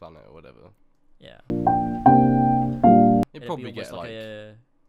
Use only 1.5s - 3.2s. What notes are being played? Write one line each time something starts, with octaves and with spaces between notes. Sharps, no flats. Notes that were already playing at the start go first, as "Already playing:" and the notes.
Already playing: A#2 F3 A#3 D4
G5
C3 A#3 D4 G5
A#2 G3 D4 F5